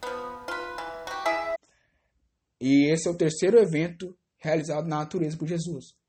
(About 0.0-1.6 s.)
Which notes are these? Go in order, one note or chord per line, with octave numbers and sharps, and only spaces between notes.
F3 B3
F4 B4
E3
F#4 G4
E4 G#4 E5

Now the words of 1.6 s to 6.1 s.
E esse é o terceiro evento realizado na natureza por Jesus.